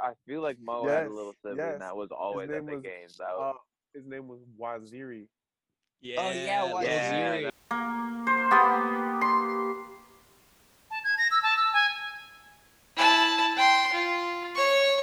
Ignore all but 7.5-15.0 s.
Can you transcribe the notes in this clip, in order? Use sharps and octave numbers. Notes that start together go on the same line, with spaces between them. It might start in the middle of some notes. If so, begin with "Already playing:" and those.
A#3
C5
A#3 B3 G4
C6
A5
G#6
A#6
E6
A5
E6
G#5
E4 A5
G5 C6
F4
C#5 C#6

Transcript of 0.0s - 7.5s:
I feel like Mo had a little sibling yes. that was always His at the was, games. That was, Uh, his name was Waziri. Yeah, yeah, why- yeah, Waziri.